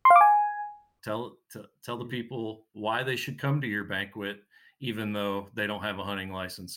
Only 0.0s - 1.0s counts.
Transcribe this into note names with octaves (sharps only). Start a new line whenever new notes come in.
C6
F5
D6
G#5